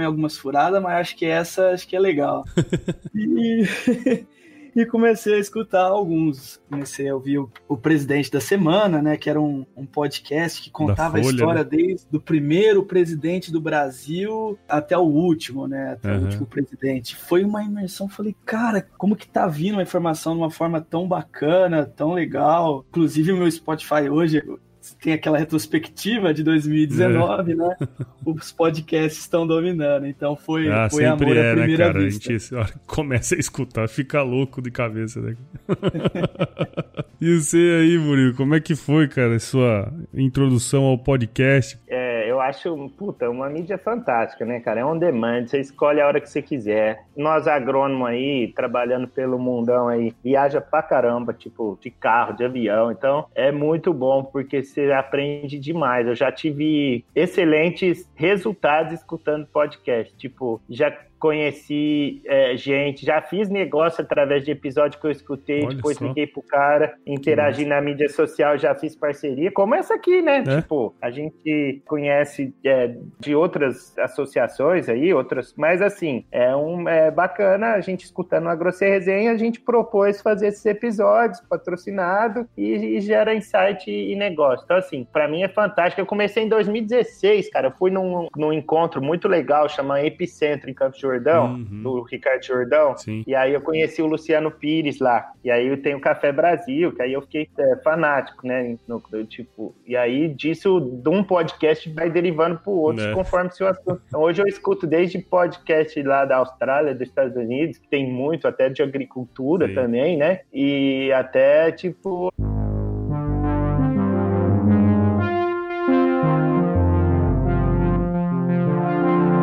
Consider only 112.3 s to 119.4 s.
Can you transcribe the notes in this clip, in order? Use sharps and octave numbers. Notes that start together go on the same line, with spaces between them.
G#1
G#1
G#1
G#1
D3
G1
D3
D3
C4
G2
F3
G2
G#2
G#3
G#3
G#2
F4
F4
F4
F4
C4
C4
D#3
D#3
F3
F2
F3
C3
G1
F3
G1
F3
F3
F3
C3
F3
D3
F4
C4
D3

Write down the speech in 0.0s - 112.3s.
algumas furadas, mas acho que essa acho que é legal. e e comecei a escutar alguns. Comecei a ouvir o, o Presidente da Semana, né? Que era um, um podcast que contava a história né? desde o primeiro presidente do Brasil até o último, né? Até uhum. o último presidente. Foi uma imersão. Falei, cara, como que tá vindo a informação de uma forma tão bacana, tão legal. Inclusive, o meu Spotify hoje tem aquela retrospectiva de 2019, é. né? Os podcasts estão dominando. Então foi, ah, foi sempre amor é, à né, primeira cara? vista. A gente a começa a escutar, fica louco de cabeça, né? e você aí, Murilo, como é que foi, cara, sua introdução ao podcast? É, eu acho, puta, uma mídia fantástica, né, cara? É on demand, você escolhe a hora que você quiser. Nós agrônomos aí, trabalhando pelo mundão aí, viaja pra caramba, tipo, de carro, de avião. Então, é muito bom, porque você aprende demais. Eu já tive excelentes resultados escutando podcast. Tipo, já conheci é, gente, já fiz negócio através de episódio que eu escutei, Olha depois só. liguei pro cara, interagi na mídia social, já fiz parceria, como essa aqui, né? É. Tipo, a gente conhece é, de outras associações aí, outras, mas assim, é um é bacana a gente escutando a Grosser Resenha, a gente propôs fazer esses episódios patrocinado e, e gera insight e negócio. Então, assim, pra mim é fantástico. Eu comecei em 2016, cara. Eu fui num, num encontro muito legal, chama Epicentro, em Campos Jordão, Uhum. do Ricardo Jordão. Sim. E aí eu conheci o Luciano Pires lá. E aí eu tenho o Café Brasil, que aí eu fiquei é, fanático, né? No, tipo, e aí disso, de um podcast vai derivando pro outro, Né. conforme seu assunto. Então, hoje eu escuto desde podcast lá da Austrália, dos Estados Unidos, que tem muito, até de agricultura Sim. também, né? E até, tipo,